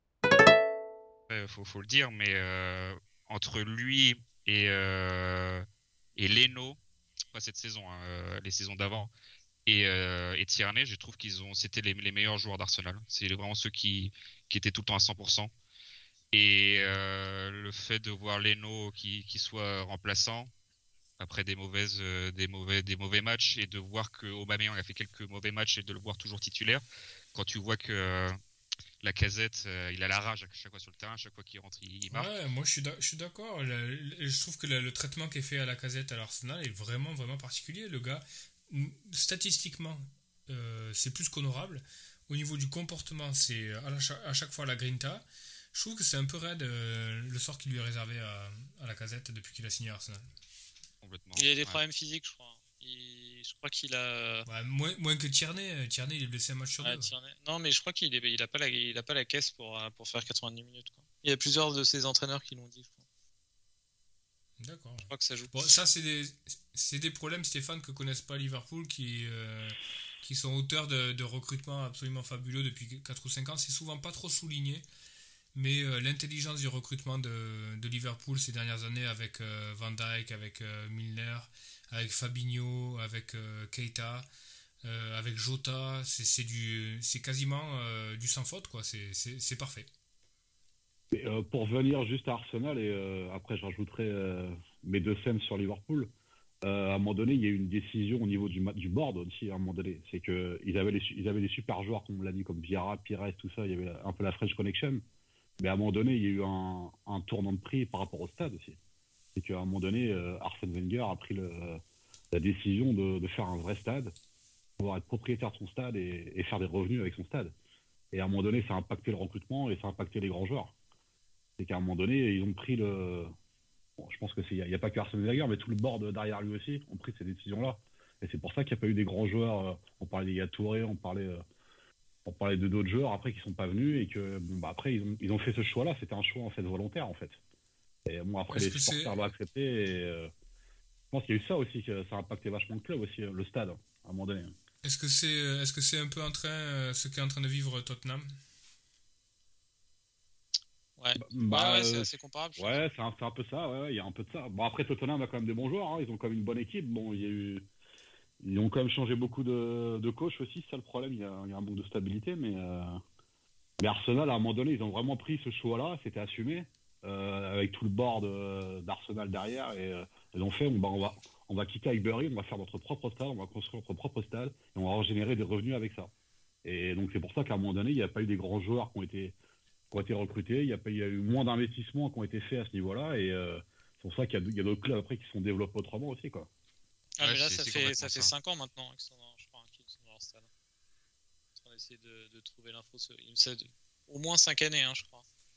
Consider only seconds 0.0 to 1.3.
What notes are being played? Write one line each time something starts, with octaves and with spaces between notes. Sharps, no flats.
B4
C#5
A4
E5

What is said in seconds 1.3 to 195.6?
faut, le dire, mais entre lui et et Leno, pas cette saison, hein, euh, les saisons d'avant, et, euh, et Tierney, je trouve qu'ils ont, c'était les, meilleurs joueurs d'Arsenal. C'est vraiment ceux qui, qui étaient tout le temps à 100%. Et euh, le fait de voir Leno qui, qui soit remplaçant après des mauvaises, des mauvais, des mauvais matchs et de voir que Aubameyang a fait quelques mauvais matchs et de le voir toujours titulaire, quand tu vois que la casette, euh, il a la rage à chaque fois sur le terrain, à chaque fois qu'il rentre, il, marque. Ouais, moi je suis d'accord. Je trouve que le, traitement qui est fait à la casette à l'Arsenal est vraiment, vraiment particulier. Le gars, statistiquement, euh, c'est plus qu'honorable. Au niveau du comportement, c'est à, chaque fois la grinta. Je trouve que c'est un peu raide euh, le sort qui lui est réservé à, la casette depuis qu'il a signé Arsenal. Complètement. Il a des problèmes physiques, je crois je crois qu'il a. moins, que Tierney. Euh, Tierney, il est blessé un match sur deux. Non, mais je crois qu'il n'a il a pas, la, il a pas la caisse pour, euh, pour faire 90 minutes. Quoi. Il y a plusieurs de ses entraîneurs qui l'ont dit. D'accord. Je crois que ça joue. Bon, ça, c'est des, des, problèmes, Stéphane, que connaissent pas Liverpool, qui, euh, qui sont auteurs de, de recrutements absolument fabuleux depuis 4 ou 5 ans. C'est souvent pas trop souligné. Mais l'intelligence du recrutement de, Liverpool ces dernières années avec Van Dijk, avec Milner, avec Fabinho, avec euh, Keita, euh, avec Jota, c'est du, c'est quasiment euh, du sans faute quoi. C'est parfait. pour venir juste à Arsenal et après je rajouterai mes deux scènes sur Liverpool. euh, à un moment donné, il y a eu une décision au niveau du, du board aussi, à un moment donné. C'est qu'ils avaient, avaient des super joueurs, comme on l'a dit, comme Vieira, Pires, tout ça. Il y avait un peu la French Connection. Mais à un moment donné, il y a eu un, tournant de prix par rapport au stade aussi. C'est qu'à un moment donné, euh, Arsène Wenger a pris la décision de, faire un vrai stade, pouvoir être propriétaire de son stade et, faire des revenus avec son stade. Et à un moment donné, ça a impacté le recrutement et ça a impacté les grands joueurs. C'est qu'à un moment donné, ils ont pris le. Je pense que il n'y a, pas que Arsène Wenger, mais tout le board derrière lui aussi ont pris ces décisions-là. Et c'est pour ça qu'il n'y a pas eu des grands joueurs. euh, On parlait des Touré, on parlait, euh, on parlait de d'autres joueurs après qui sont pas venus et que bon, bah, après ils ont, ils ont fait ce choix-là. C'était un choix en fait volontaire en fait. Et bon après Est-ce les que supporters c'est- l'ont accepté. Et, euh, je pense qu'il y a eu ça aussi que ça a impacté vachement le club aussi, euh, le stade à un moment donné. Est-ce que c'est est-ce que c'est un peu en train euh, ce qu'est en train de vivre Tottenham? Ouais, Bah, ouais, ouais, c'est euh, assez comparable. Ouais, c'est un, c'est un peu ça, ouais, ouais, il y a un peu de ça. Bon, après, Tottenham a quand même des bons joueurs, hein, ils ont quand même une bonne équipe. Bon, il y a eu... Ils ont quand même changé beaucoup de, de coach aussi, c'est ça le problème, il y, a, un manque de stabilité, mais, euh, mais Arsenal, à un moment donné, ils ont vraiment pris ce choix-là, c'était assumé, euh, avec tout le board euh, d'Arsenal derrière, et euh, ils ont fait, on, va, on va quitter Highbury, on va faire notre propre stade, on va construire notre propre stade, et on va générer des revenus avec ça. Et donc c'est pour ça qu'à un moment donné, il n'y a pas eu des grands joueurs qui ont été qui ont été recrutés. Il y a, pas- il y a eu moins d'investissements qui ont été faits à ce niveau-là. Et c'est pour ça qu'il y a, il y a d'autres clubs après qui se sont développés autrement aussi. Quoi. Ah, mais là, ça fait, ça fait ça. 5 ans maintenant qu'ils sont dans, je crois, qu'ils sont dans leur stade. En train d'essayer de, de trouver l'info. sur- il me semble- Au moins 5 années, hein, je crois.